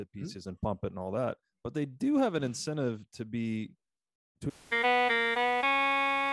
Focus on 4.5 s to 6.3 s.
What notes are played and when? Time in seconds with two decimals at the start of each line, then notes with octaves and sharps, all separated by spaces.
4.72 A#3
4.83 B3
5.09 A#3
5.36 B3
5.63 C#4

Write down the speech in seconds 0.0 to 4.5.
hit Mhm. pieces and pump it and all that but they do have an incentive to be to